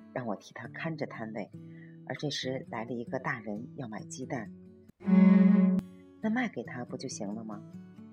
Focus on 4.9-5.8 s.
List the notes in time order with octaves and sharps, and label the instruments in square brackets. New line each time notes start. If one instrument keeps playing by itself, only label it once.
[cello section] F#3 G#3